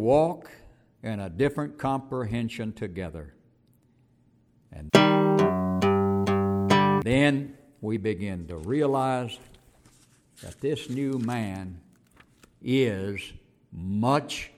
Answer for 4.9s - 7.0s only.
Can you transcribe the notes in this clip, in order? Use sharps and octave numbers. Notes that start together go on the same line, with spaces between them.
D#3 G3
F#2
G2
G2
D3 G3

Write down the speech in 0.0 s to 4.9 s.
walk in a different comprehension together. And